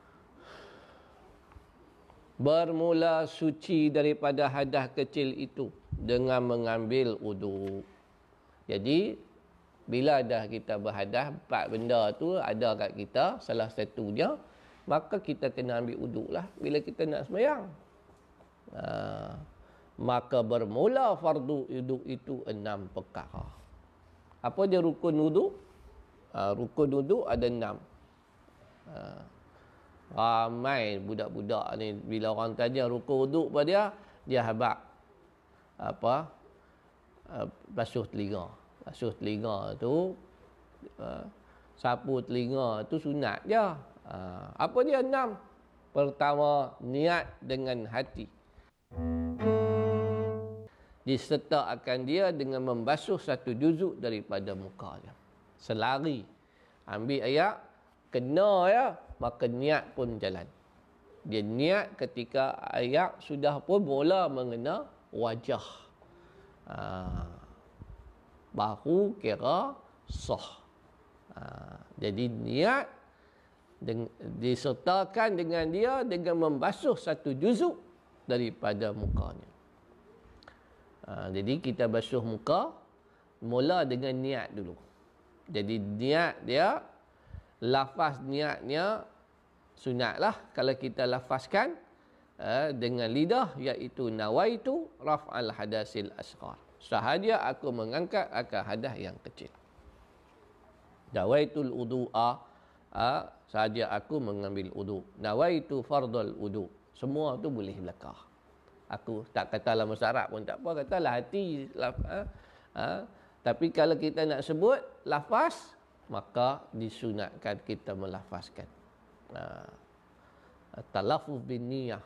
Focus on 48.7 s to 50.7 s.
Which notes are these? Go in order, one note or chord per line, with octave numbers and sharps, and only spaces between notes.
E2
G#2 A3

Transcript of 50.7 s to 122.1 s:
Disertakan dia dengan membasuh satu juzuk daripada muka dia. Selari. Ambil ayat kena ya maka niat pun jalan dia niat ketika ayat sudah pun bola mengena wajah. Ha, baru kira sah. Ha, jadi niat deng, disertakan dengan dia dengan membasuh satu juzuk daripada mukanya. Ha, jadi kita basuh muka mula dengan niat dulu. Jadi niat dia lafaz niatnya sunatlah kalau kita lafazkan uh, dengan lidah iaitu nawaitu raf'al hadasil asghar. Sahaja aku mengangkat akan hadas yang kecil. Nawaitul wudu'a uh, sahaja aku mengambil wudu. Nawaitu fardal wudu. Semua tu boleh belakang aku tak kata dalam syarat pun tak apa katalah hati laf, uh, uh, tapi kalau kita nak sebut lafaz maka disunatkan kita melafazkan. Uh, Talafuz bin niyah.